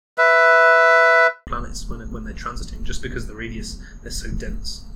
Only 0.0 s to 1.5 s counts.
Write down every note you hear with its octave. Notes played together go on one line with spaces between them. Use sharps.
B4 E5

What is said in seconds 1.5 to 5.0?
planets when, when they're transiting, just because the radius is so dense.